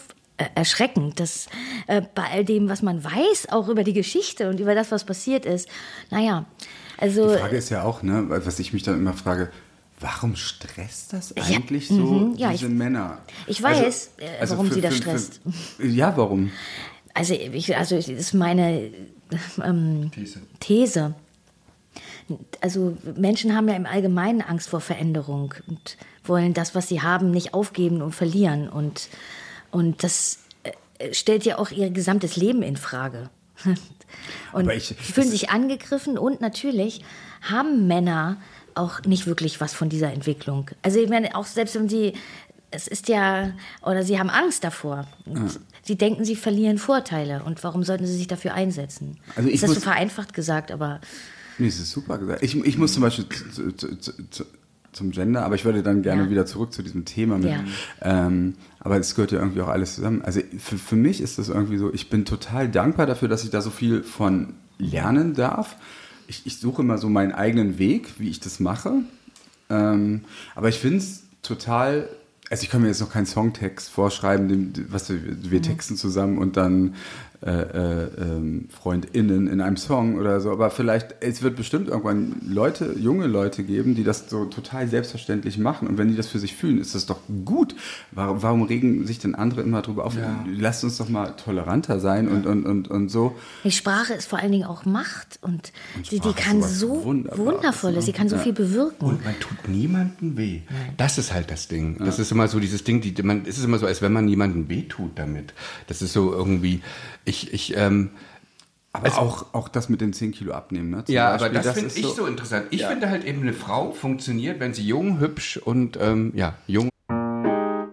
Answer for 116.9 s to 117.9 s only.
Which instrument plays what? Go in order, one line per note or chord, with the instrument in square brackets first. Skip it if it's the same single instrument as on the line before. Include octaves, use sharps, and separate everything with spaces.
[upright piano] A#2
G#3 D#4 G4